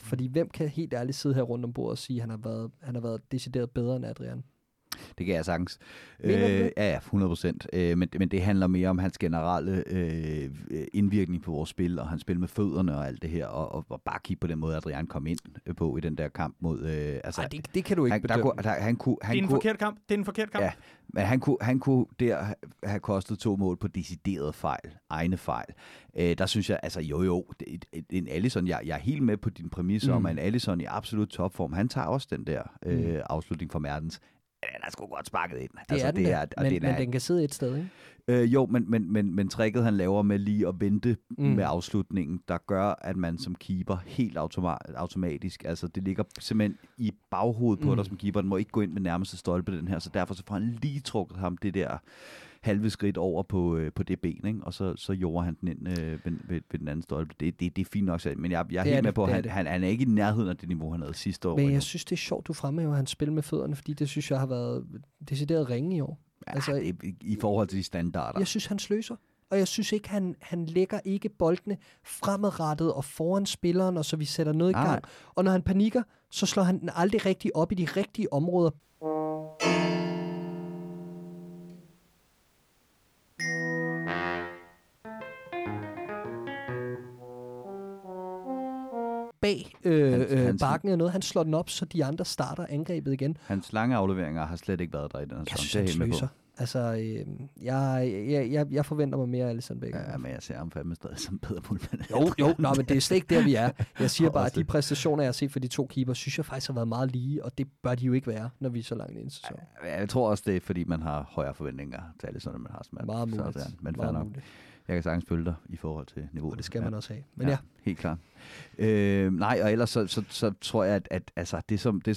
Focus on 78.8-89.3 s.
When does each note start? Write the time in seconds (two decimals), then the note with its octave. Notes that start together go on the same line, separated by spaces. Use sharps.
79.02 D#3
79.60 F2 D#3 A4 E5
83.40 E3 B3 A#6 C7
84.06 F2
85.05 A3
85.21 C5
85.53 F4
85.66 G#2
85.83 D#4
85.97 F4
86.09 G#3
86.25 A#2
86.47 C#4
86.68 B2
87.18 B2
87.65 G3
88.04 F#3
88.45 C4
88.92 A#3